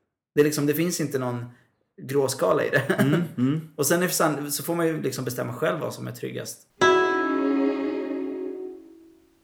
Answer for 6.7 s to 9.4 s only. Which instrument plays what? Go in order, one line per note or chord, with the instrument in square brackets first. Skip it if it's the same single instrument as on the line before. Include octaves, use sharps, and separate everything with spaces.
[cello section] C#4 D#4 G#4 [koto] E4 [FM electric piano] F#4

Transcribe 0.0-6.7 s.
Det, är liksom, det finns inte någon gråskala i det. och sen är så får man ju liksom bestämma själv vad som är tryggast.